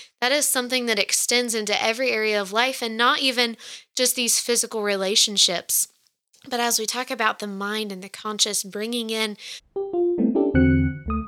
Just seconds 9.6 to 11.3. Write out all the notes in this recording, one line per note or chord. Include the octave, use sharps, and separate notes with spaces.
G4
F4
G3 A3 B3 C4 E4
C#4 D4 E4 G4 A4
E2 D3 C4 F#4 F#6 C#7
D2 A3 D#6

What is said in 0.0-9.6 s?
That is something that extends into every area of life and not even just these physical relationships. But as we talk about the mind and the conscious, bringing in